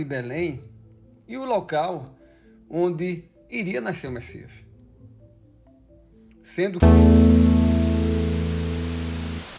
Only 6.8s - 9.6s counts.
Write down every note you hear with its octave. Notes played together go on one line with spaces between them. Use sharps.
E2 A3